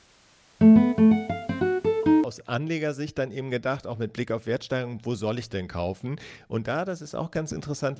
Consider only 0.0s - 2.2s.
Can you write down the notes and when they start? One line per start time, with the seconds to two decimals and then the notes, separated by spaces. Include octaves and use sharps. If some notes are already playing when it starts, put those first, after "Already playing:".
0.61 A3
0.76 B3
0.98 A3
1.11 F#5
1.29 F5
1.49 C4
1.61 F#4
1.84 A4
2.06 D#4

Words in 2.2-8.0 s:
aus Anlegersicht dann eben gedacht, auch mit Blick auf Wertsteigerung, wo soll ich denn kaufen? Und da, das ist auch ganz interessant,